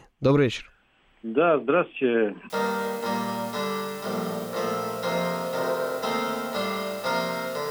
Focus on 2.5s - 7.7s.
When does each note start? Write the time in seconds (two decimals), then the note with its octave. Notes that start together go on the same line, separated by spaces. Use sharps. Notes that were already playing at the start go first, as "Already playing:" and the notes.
2.53 G2 D#3 A#3
3.03 A#2 G3 A#3
3.53 D3 G3 D4
4.03 A#1 A2 G3
4.53 A#1 A#2 F3 A3
5.03 F2 C3 F3 A#3 F4
5.53 D2 C3 D#3
6.03 D#2 D#3 A3 C4 F4
6.53 A2 G3 D4 F4
7.04 C3 F3 A#3 F4 A#4
7.55 D3